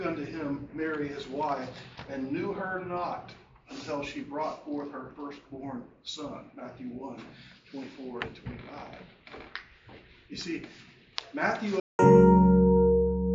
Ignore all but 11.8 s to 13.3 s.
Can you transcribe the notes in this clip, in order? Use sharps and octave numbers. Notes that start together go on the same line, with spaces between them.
C#2 C#3 F#3 A#4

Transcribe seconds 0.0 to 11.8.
unto him Mary his wife, and knew her not until she brought forth her firstborn son. Matthew 1 24 and 25. You see, Matthew